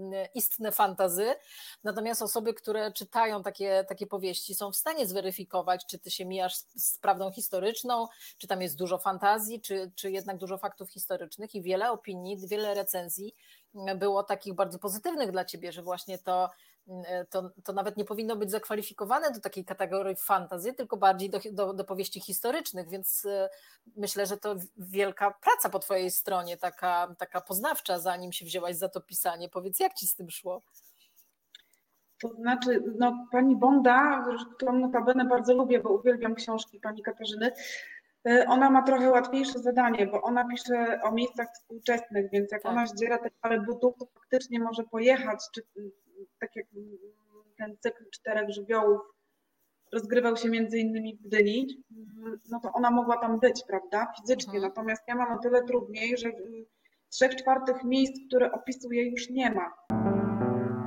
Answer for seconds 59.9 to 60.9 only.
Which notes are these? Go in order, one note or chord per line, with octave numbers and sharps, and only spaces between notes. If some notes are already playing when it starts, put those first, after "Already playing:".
Already playing: B1 A2
G3
B2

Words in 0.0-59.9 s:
istne fantazy. Natomiast osoby, które czytają takie, takie powieści, są w stanie zweryfikować, czy Ty się mijasz z, z prawdą historyczną, czy tam jest dużo fantazji, czy, czy jednak dużo faktów historycznych i wiele opinii, wiele recenzji było takich bardzo pozytywnych dla Ciebie, że właśnie to to, to nawet nie powinno być zakwalifikowane do takiej kategorii fantazy, tylko bardziej do, do, do powieści historycznych, więc e, myślę, że to wielka praca po Twojej stronie, taka, taka poznawcza, zanim się wzięłaś za to pisanie. Powiedz, jak Ci z tym szło? To znaczy, no, pani Bonda, którą notabene bardzo lubię, bo uwielbiam książki pani Katarzyny, e, ona ma trochę łatwiejsze zadanie, bo ona pisze o miejscach współczesnych, więc jak tak. ona zdziera te parę butów, to faktycznie może pojechać, czy tak jak ten cykl czterech żywiołów rozgrywał się między innymi w Gdyni, no to ona mogła tam być, prawda, fizycznie. Mhm. Natomiast ja mam o tyle trudniej, że trzech czwartych miejsc, które opisuję, już nie ma.